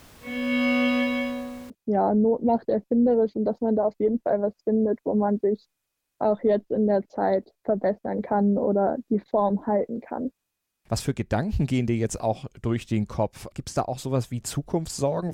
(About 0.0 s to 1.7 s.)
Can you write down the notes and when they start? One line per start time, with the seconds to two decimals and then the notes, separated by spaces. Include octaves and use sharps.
0.25 B3 C#5